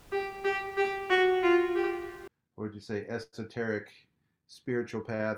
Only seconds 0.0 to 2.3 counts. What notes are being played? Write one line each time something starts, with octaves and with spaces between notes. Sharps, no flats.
G4
G4
G4
F#4
F4
G4